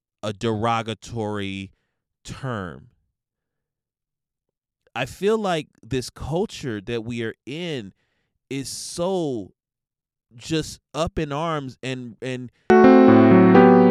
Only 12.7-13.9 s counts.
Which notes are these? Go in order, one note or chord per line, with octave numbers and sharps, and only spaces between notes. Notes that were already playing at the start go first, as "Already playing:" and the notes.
Already playing: A3 F#4
C4
A2
F#3
B3 G4